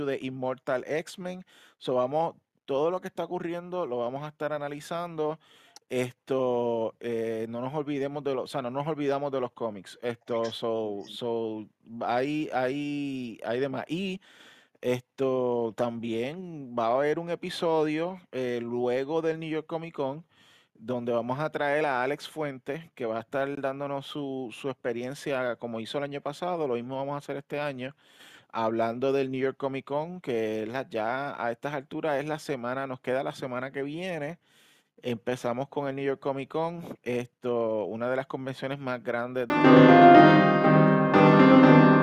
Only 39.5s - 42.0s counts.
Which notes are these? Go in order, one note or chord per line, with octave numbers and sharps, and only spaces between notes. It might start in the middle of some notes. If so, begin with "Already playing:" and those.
Already playing: D#3 D4
C3 D#3 B3 C4
D4
F4
F4
D#3 G3 C4 D#4
D#3 G3 C4
D#3 G3 B3 D4
C4
C4
D#3 G3 B3 D4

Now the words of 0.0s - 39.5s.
de Immortal X-Men. So vamos, todo lo que está ocurriendo lo vamos a estar analizando. Esto, eh, no nos olvidemos de los, o sea, no nos olvidamos de los cómics. Esto, so, so, hay, hay, hay demás. Y esto también va a haber un episodio eh, luego del New York Comic Con donde vamos a traer a Alex Fuentes, que va a estar dándonos su, su experiencia como hizo el año pasado, lo mismo vamos a hacer este año, hablando del New York Comic Con, que es la- ya a estas alturas es la semana, nos queda la semana que viene. Empezamos con el New York Comic Con, esto, una de las convenciones más grandes